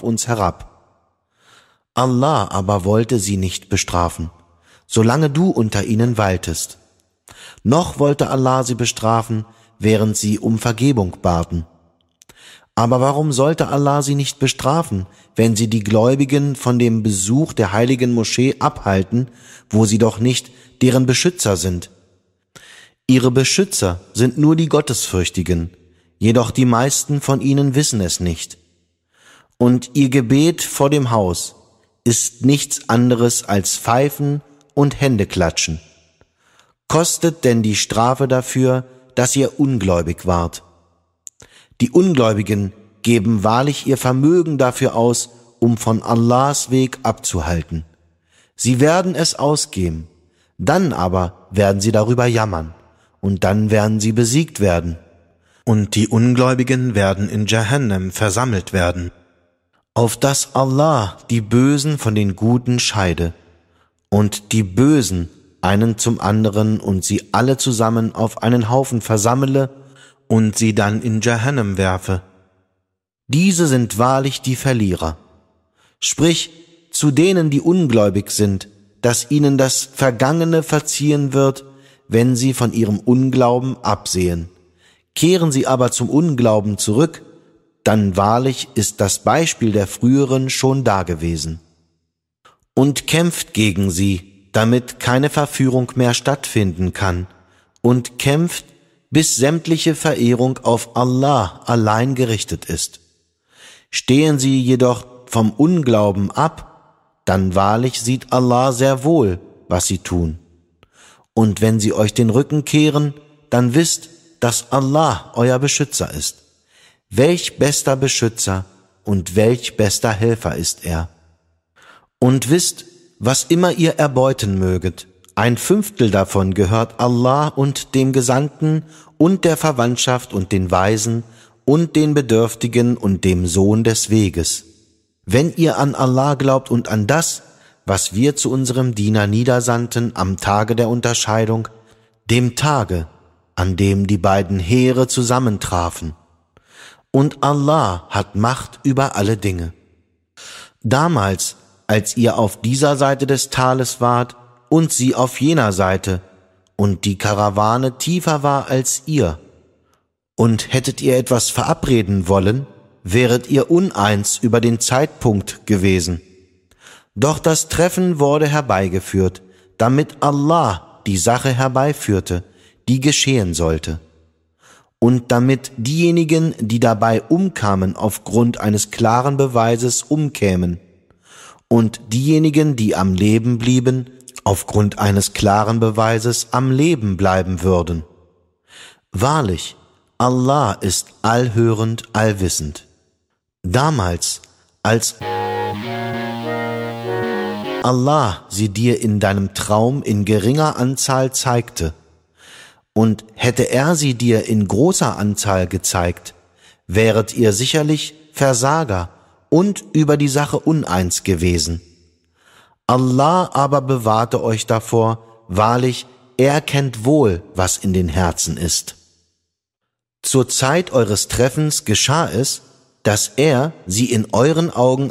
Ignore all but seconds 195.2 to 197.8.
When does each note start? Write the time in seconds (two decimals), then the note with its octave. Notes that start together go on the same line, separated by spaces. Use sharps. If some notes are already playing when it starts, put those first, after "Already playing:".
195.21 G#2 F#4 A#4 C#5 G#5
195.73 G#2
195.82 A#2 F#4 C#5 F5
196.13 A#2
196.42 D#4 A#4 F5
197.03 D#4 F#4 A#4 C#5
197.22 A#2
197.33 G#2
197.63 C#3 D#4 F#4 C5 D#5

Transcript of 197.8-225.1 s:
Allah sie dir in deinem Traum in geringer Anzahl zeigte, und hätte er sie dir in großer Anzahl gezeigt, wäret ihr sicherlich Versager und über die Sache uneins gewesen. Allah aber bewahrte euch davor, wahrlich, er kennt wohl, was in den Herzen ist. Zur Zeit eures Treffens geschah es, dass er sie in euren Augen